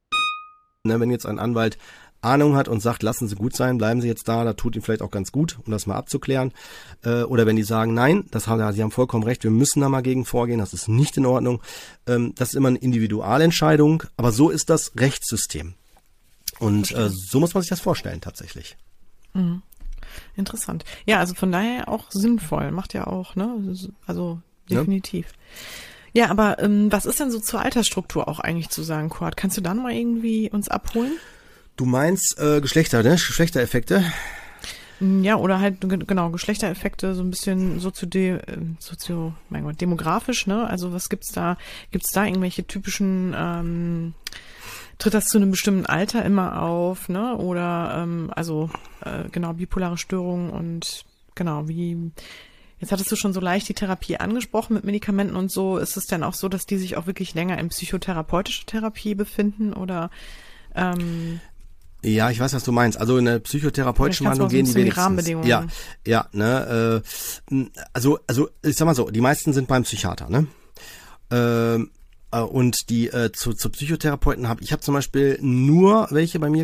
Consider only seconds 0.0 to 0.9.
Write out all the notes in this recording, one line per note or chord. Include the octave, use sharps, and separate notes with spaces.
D#6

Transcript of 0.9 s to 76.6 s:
Ne? Wenn jetzt ein Anwalt Ahnung hat und sagt, lassen Sie gut sein, bleiben Sie jetzt da, da tut ihm vielleicht auch ganz gut, um das mal abzuklären. Äh, oder wenn die sagen, nein, das haben, Sie haben vollkommen recht, wir müssen da mal gegen vorgehen, das ist nicht in Ordnung. Ähm, das ist immer eine Individualentscheidung, aber so ist das Rechtssystem. Und äh, so muss man sich das vorstellen tatsächlich. Mhm. Interessant. Ja, also von daher auch sinnvoll, macht ja auch, ne? Also definitiv. Ja, ja aber ähm, was ist denn so zur Altersstruktur auch eigentlich zu sagen, Kurt? Kannst du da mal irgendwie uns abholen? Du meinst äh, Geschlechter, ne? Geschlechtereffekte? Mm, ja, oder halt genau Geschlechtereffekte, so ein bisschen sozio, äh, sozio mein Gott, demografisch, ne? Also was gibt's da? Gibt's da irgendwelche typischen ähm, tritt das zu einem bestimmten Alter immer auf, ne? Oder ähm, also äh, genau bipolare Störungen und genau wie Jetzt hattest du schon so leicht die Therapie angesprochen mit Medikamenten und so. Ist es denn auch so, dass die sich auch wirklich länger in psychotherapeutischer Therapie befinden oder? Ähm Ja, ich weiß, was du meinst. Also in der psychotherapeutischen Behandlung gehen die wenigstens. Die Rahmenbedingungen. Ja, ja, ne, äh, also, also ich sag mal so, die meisten sind beim Psychiater, ne? Äh, äh, und die äh, zu, zu Psychotherapeuten habe ich habe zum Beispiel nur welche bei mir